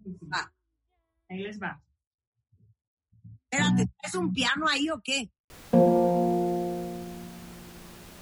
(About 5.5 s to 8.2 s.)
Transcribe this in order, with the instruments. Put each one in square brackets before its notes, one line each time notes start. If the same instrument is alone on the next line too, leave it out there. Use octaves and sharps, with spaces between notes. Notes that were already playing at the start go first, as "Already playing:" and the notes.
[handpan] F3 A#3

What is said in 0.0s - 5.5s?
Va. ahí les va. Espérate, ¿es un piano ahí o qué?